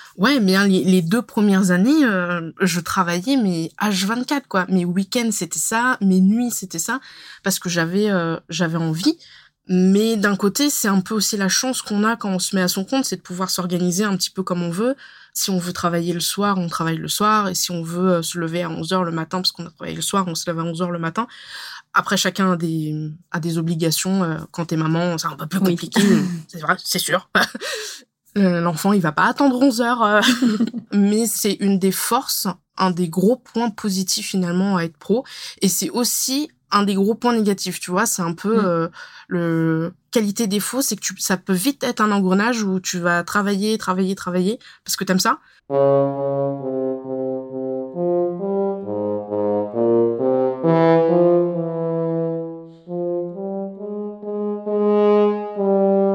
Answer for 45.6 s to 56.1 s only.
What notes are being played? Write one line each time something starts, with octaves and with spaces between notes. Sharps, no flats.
C#3
C#3
C3
C3
C3
F3
G3
G#2
G#2
A#2
C3
E3
F3
E3
F3
G3
G#3
G#3
G#3
G3